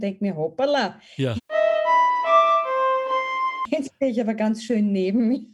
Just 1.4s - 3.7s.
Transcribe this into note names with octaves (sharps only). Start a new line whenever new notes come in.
D#5 E5
B5
E5 D6
C5
C6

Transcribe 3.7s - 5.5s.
jetzt bin ich aber ganz schön neben mir.